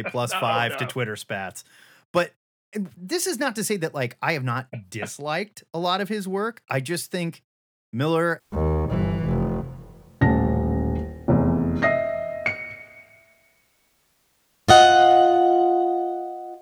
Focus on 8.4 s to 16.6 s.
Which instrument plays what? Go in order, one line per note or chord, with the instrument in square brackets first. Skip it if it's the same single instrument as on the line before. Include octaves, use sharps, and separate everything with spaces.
[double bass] D#2
G1 E3
F1
[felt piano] D#1 A1 A5 A#6
F1 E2
D#5 E5 D#6 A#6 C7
C#7
[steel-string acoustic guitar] F4 D#5 F#5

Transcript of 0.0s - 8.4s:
a plus No, five to. Twitter spats. But this is not to say that like I have not disliked a lot of his work. I just think Millar